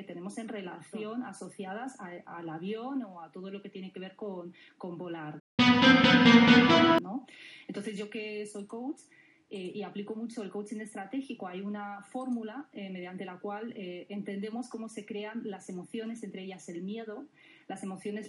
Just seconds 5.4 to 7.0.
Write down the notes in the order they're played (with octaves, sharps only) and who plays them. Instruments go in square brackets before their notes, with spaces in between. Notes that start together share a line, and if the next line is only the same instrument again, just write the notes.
[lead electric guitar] B3
C4
B3
A#3
B3
E4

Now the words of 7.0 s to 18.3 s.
¿no? Entonces yo que soy coach, eh, y aplico mucho el coaching estratégico, hay una fórmula eh, mediante la cual eh, entendemos cómo se crean las emociones, entre ellas el miedo. Las emociones